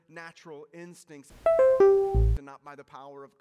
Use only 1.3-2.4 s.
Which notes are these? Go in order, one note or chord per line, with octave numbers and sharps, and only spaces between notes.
E5
C5
G4
A1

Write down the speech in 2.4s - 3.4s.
and not by the power of